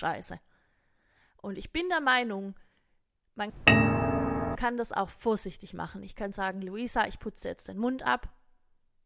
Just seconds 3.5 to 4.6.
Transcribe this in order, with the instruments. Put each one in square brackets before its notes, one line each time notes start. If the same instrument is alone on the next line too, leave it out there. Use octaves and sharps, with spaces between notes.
[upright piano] E1 A1 D2 A#6 E7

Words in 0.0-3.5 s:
scheiße. Und ich bin der Meinung, man